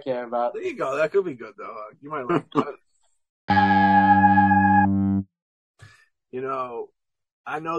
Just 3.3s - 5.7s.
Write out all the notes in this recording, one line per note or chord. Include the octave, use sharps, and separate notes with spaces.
G2 G#5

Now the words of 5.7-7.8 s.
You know, I know